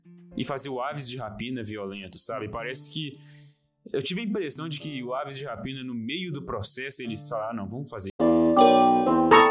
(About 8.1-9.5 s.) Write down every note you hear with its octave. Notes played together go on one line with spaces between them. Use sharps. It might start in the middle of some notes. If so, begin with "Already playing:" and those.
E2 D5 F5
B1 A#4 C#5 G5 D6
E2 C4
A4 A#5 B5 C#6 D#6